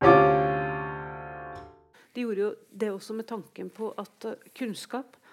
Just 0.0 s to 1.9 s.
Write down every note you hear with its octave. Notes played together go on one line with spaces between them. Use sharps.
D2 C3 C#4 F4 D6